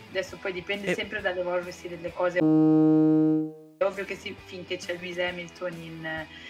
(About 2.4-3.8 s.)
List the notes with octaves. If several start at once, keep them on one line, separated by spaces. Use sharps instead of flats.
D#3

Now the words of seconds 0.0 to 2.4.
Adesso poi dipende e... sempre dall'evolversi delle cose.